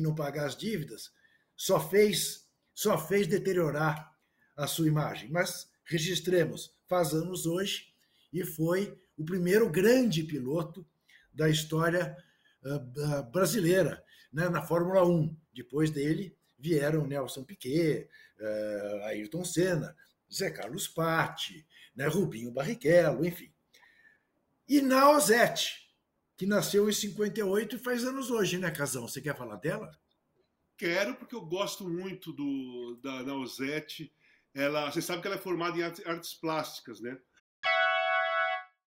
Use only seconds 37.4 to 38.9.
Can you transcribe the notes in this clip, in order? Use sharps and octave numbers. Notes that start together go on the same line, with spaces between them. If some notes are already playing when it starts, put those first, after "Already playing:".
E5 F#5 C#6 G#6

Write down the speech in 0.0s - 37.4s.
e não pagar as dívidas, só fez, só fez deteriorar a sua imagem. Mas registremos, faz anos hoje e foi o primeiro grande piloto da história uh, brasileira né, na Fórmula 1. Depois dele vieram Nelson Piquet, uh, Ayrton Senna, Zé Carlos Patti, né, Rubinho Barrichello, enfim. E Naozete, que nasceu em 58 e faz anos hoje, né, Casão? Você quer falar dela? Quero, porque eu gosto muito do, da Nausete. Ela, você sabe que ela é formada em artes plásticas, né?